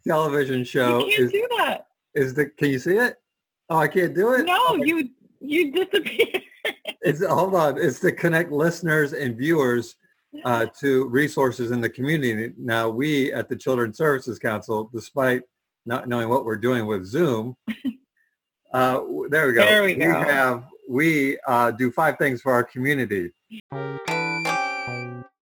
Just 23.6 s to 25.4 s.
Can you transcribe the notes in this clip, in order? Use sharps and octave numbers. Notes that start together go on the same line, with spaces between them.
C#3 G4 A#4
D3 E3 B4 D7
C4 C#4 G4
B2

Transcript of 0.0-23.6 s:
television show, you can't is, do that. Is the can you see it? Oh, I can't do it. No, okay. you you disappear. it's hold on. It's to connect listeners and viewers uh, to resources in the community. Now, we at the Children's Services Council, despite not knowing what we're doing with Zoom, uh, there we go. There we, we have we uh, do five things for our community